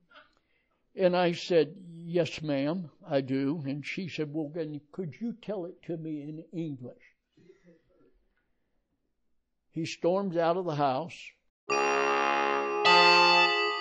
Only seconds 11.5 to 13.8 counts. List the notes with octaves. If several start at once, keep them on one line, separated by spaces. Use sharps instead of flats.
C#2 F4 G#4 D6 D#7
F3 A5 D#6 B6 F#7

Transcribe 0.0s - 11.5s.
And I said, yes ma'am, I do. And she said, well then could you tell it to me in English? He stormed out of the house